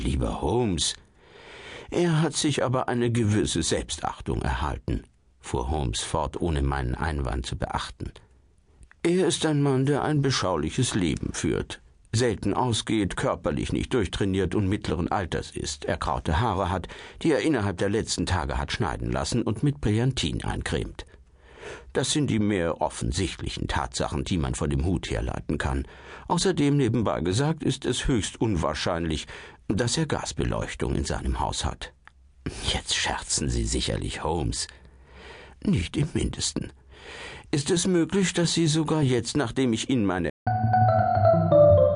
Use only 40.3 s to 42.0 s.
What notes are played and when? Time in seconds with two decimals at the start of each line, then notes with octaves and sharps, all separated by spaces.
40.47 A2 F#5
40.64 A2
40.73 F#5
40.81 A2
40.88 E5
40.98 G#2 F5
41.15 G#2 F5
41.25 E5
41.34 E3
41.51 D#3 D5
41.70 F#2
41.78 C5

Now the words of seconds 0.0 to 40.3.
lieber Holmes, er hat sich aber eine gewisse Selbstachtung erhalten, fuhr Holmes fort, ohne meinen Einwand zu beachten. Er ist ein Mann, der ein beschauliches Leben führt, selten ausgeht, körperlich nicht durchtrainiert und mittleren Alters ist, ergraute Haare hat, die er innerhalb der letzten Tage hat schneiden lassen und mit Brillantin eincremt. Das sind die mehr offensichtlichen Tatsachen, die man von dem Hut herleiten kann. Außerdem nebenbei gesagt ist es höchst unwahrscheinlich, dass er Gasbeleuchtung in seinem Haus hat. Jetzt scherzen Sie sicherlich, Holmes. Nicht im mindesten. Ist es möglich, dass Sie sogar jetzt, nachdem ich Ihnen meine